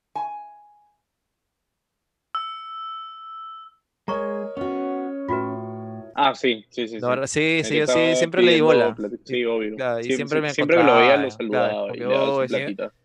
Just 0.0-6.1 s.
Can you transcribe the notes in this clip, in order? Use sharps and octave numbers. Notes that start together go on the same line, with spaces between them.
G#5
E6
G#3 A#4 C#5 D#5 G#5 A#5 C#6
B3 C#4 F#4
A2 F4 F#4 B4